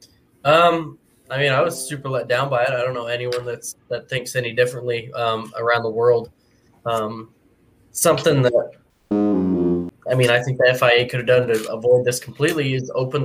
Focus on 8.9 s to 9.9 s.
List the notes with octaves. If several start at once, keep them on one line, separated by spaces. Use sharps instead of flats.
G#2
F#2
F2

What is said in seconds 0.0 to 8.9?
Um, I mean, I was super let down by it. I don't know anyone that's that thinks any differently um, around the world. Um, something that